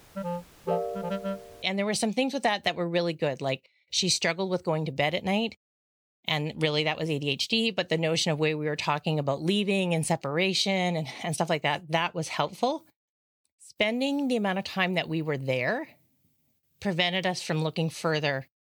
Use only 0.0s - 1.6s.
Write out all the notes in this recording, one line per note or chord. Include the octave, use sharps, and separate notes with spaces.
G3
F3
F3 G4 A#4 D5 F5
G3
F3
G3
G3